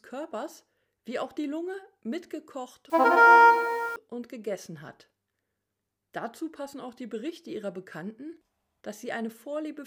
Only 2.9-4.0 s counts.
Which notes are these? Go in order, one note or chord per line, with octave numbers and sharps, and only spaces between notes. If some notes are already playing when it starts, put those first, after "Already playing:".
E4
C4
A#4
F4
A#4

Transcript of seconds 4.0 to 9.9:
und gegessen hat. Dazu passen auch die Berichte ihrer Bekannten, dass sie eine Vorliebe